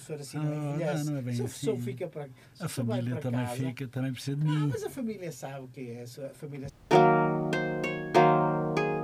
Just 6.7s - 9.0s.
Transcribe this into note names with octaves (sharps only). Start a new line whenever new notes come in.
D#3 F#3 A#3 A#4
C5
C#5
D#3 F#3 A#3 C5
G#4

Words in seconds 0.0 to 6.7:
o senhor assim Ah, não não, envelhece. não é bem se o assim. senhor fica para se A família para também casa- fica, também precisa de Ah, mim. mas a família sabe o que é. A família